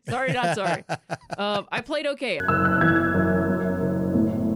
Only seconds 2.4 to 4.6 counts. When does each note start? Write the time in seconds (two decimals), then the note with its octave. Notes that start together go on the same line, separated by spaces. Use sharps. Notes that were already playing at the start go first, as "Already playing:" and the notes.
Already playing: F#2 F#6 G#6
2.48 F#1 E6
2.65 F#6
2.81 E3 G#6
3.14 F#2
3.48 F#2
3.81 F#1
4.15 A2